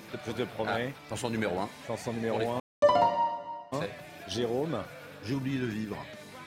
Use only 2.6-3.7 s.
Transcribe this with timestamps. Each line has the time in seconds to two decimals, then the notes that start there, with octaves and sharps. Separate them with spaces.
2.82 D5
2.89 B5
2.95 F5
3.02 A#5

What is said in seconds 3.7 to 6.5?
Français. Jérôme. J'ai oublié de vivre.